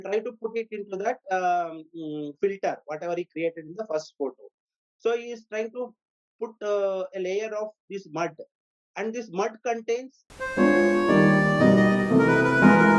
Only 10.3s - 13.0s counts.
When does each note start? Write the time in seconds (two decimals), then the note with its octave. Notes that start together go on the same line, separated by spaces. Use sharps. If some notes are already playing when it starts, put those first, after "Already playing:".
10.40 C5
10.57 G#3 B3 D4 F4 C#5
11.08 D#3 G3 A#3 D#4 G4 D5
11.59 B2 G3 B3 D#4 D#5
11.76 D#5
12.10 C3 E3 A3
12.19 A#4
12.28 B4
12.45 B4
12.62 E3 G#3 B3 A#4
12.79 A#4